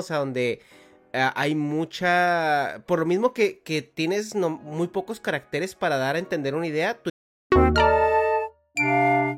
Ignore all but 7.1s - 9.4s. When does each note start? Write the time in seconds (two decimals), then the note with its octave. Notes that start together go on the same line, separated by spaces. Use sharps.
7.52 D#2 C4 F#4
7.76 A4 D5 D#5 A5 A#5 F6
8.77 C3 D4 F5 D7